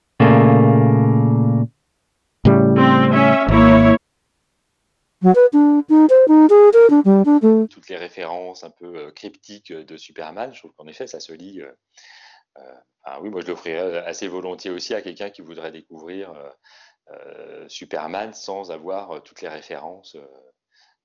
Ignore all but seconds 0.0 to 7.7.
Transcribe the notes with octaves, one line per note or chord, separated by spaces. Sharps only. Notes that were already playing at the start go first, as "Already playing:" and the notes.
A#2 C#3 A3 A#3
A2 C#3 G3
C4
C#4 E5
G#1 A#3 E4 C#5
F#3
B4
D4
D#4
C5
D#4
G#4
A#4
D4
G3
D4
A3